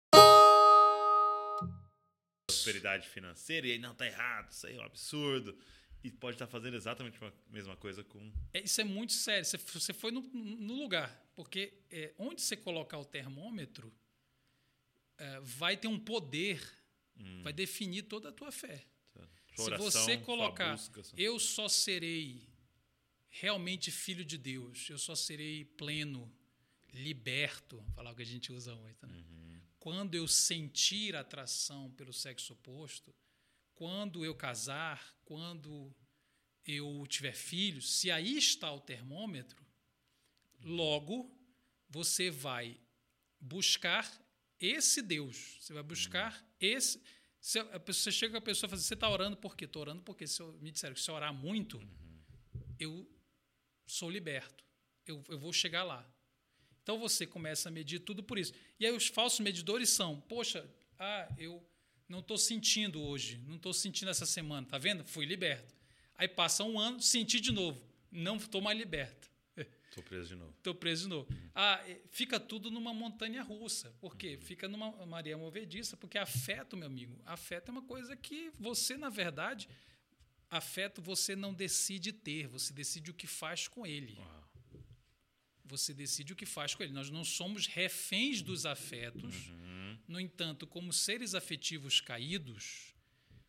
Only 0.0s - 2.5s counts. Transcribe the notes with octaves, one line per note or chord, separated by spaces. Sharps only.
D#4 G#4